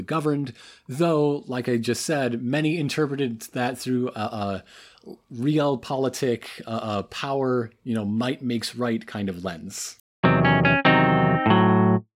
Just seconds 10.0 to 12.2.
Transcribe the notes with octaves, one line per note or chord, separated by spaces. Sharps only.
E2 C3 D#3 F#3 C4
C#4
C#4
E2 C3 D#3 F#3 C4 D#4
A2 F#3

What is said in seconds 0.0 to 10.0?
governed, though, like I just said, many interpreted that through a, a realpolitik, uh, uh, power, you know, might makes right kind of lens.